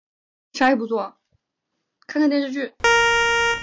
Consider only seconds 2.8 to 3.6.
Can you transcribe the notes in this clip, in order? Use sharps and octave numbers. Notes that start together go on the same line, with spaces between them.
A#4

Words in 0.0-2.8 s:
啥也不做，看看电视剧。